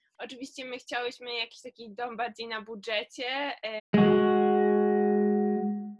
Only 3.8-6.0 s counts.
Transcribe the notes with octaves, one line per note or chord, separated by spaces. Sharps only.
G#3 F#4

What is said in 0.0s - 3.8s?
oczywiście my chciałyśmy jakiś taki dom bardziej na budżecie,